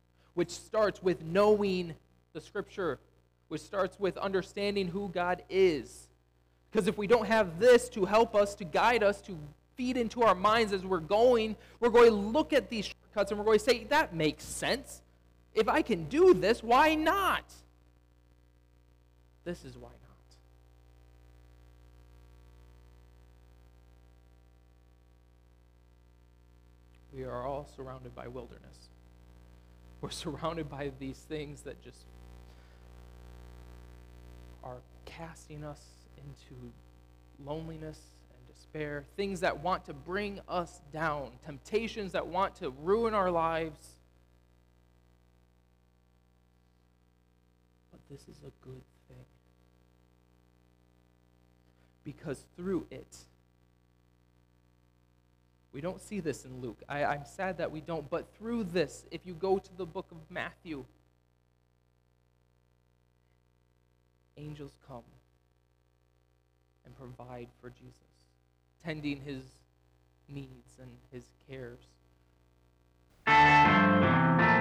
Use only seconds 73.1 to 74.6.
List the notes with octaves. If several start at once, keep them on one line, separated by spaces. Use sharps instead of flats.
D2 D3 A3 A4
A4
G2 F3 A3 C5
E2 C3 E3
A#2 F3 A3